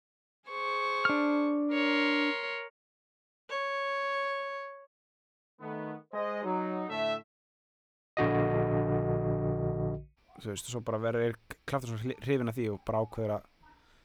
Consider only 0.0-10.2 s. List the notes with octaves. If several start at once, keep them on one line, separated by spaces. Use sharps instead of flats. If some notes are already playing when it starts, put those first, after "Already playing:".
G#4 C5 C#6
D4 F6
A#4 C#5 C6
C#5
D#3 A3 B3
G#3 C5 D#5
F#3 D#4
A2 D3 A3 E5
A#1 D3 F#4 D#5